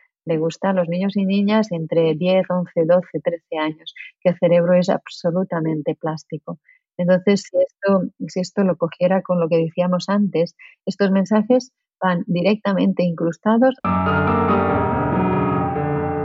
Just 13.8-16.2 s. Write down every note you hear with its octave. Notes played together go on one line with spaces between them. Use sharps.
F#2 D6 E6
D3 D#6 F6
A#3 D6 E6
G3 C#6 D#6
E1
D2
F#3
C#3
F2
D3
F2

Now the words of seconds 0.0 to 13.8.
Le gusta a los niños y niñas entre 10, 11, 12, 13 años, que el cerebro es absolutamente plástico. Entonces, si esto, si esto lo cogiera con lo que decíamos antes, estos mensajes van directamente incrustados